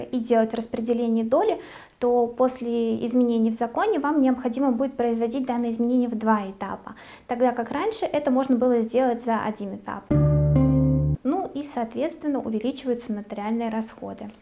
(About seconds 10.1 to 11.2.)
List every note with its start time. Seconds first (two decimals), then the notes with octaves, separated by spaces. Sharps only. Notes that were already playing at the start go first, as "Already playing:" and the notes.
10.11 D2 D3 D4
10.56 C4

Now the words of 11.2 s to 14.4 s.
Ну и, соответственно, увеличиваются нотариальные расходы.